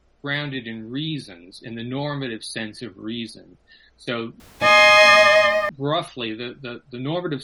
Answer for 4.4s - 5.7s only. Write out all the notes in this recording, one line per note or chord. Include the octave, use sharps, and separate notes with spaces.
D#5 G#5 C6